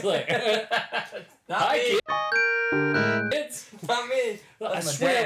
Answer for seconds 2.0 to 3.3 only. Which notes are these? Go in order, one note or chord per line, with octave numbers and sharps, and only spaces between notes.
D#5 G#5 C#6 A6
A#4 G6 D7
D3 G4
A2 G#3 E4 A#4 E5 F#6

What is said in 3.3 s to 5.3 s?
kids. Not me. I That's swear dad.